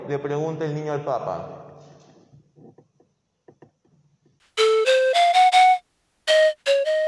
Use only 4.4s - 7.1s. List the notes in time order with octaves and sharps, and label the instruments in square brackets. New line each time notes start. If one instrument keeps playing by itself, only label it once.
[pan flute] A4
C5
F5
F#5
F#5
D#5
C#5
D#5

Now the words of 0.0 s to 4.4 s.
Le pregunta el niño al Papa.